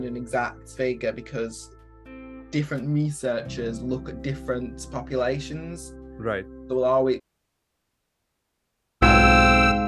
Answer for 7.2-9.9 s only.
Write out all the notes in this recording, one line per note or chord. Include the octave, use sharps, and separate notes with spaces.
B1 G#2 C4 F4 G#5 E6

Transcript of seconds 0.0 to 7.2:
an exact figure because different researchers look at different populations. Right, So always,